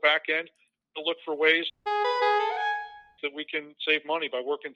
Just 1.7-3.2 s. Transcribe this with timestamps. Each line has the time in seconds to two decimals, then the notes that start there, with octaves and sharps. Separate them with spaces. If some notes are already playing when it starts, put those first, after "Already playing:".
1.86 G#4
2.04 B4
2.22 G#4
2.39 A4
2.51 F#5
2.57 G#5